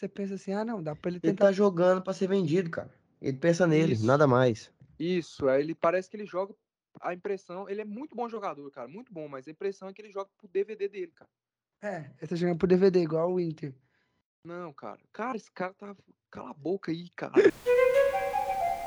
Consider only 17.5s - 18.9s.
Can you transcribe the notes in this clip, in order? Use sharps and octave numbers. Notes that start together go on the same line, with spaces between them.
B4
C5
C#5
G5
G#5
G5
F5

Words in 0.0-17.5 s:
você pensa assim, ah não, dá pra ele Ele tentar. tá jogando pra ser vendido, cara. Ele pensa nele, Isso. nada mais. isso, aí ele parece que ele joga. A impressão, ele é muito bom jogador, cara, muito bom, mas a impressão é que ele joga pro DVD dele, cara. É, ele tá jogando pro DVD, igual o Inter. Não, cara. Cara, esse cara tá. Cala a boca aí, cara.